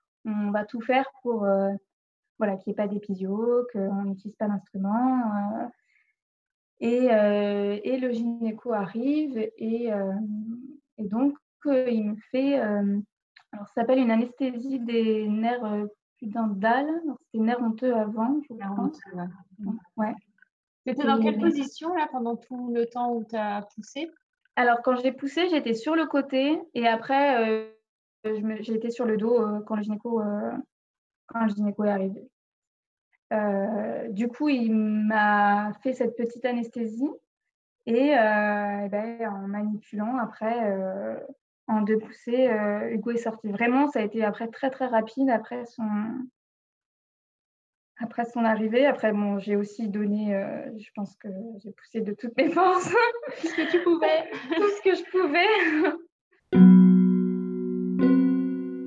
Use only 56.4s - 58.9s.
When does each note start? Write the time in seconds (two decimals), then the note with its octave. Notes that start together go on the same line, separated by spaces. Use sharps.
56.53 F#3 B3 F#4
57.99 C4 F#4 B4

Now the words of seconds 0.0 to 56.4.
on va tout faire pour voilà qu'il n'y ait pas d'épisio, qu'on n'utilise pas d'instrument et, euh, et le gynéco arrive et, euh, et donc euh, il me fait, alors ça s'appelle une anesthésie des nerfs pudendales, c'était nerfs honteux avant, je crois. Ouais. C'était dans quelle position là pendant tout le temps où tu as poussé? Alors quand j'ai poussé, j'étais sur le côté et après été sur le dos quand le gynéco quand le gynéco est arrivé. Euh, du coup, il m'a fait cette petite anesthésie Et, ben, en manipulant, après, en deux poussées, Hugo est sorti. Vraiment, ça a été après très très rapide après son, après son arrivée. Après, bon, j'ai aussi donné, euh, je pense que j'ai poussé de toutes mes forces. tout ce que tu pouvais. tout ce que je pouvais.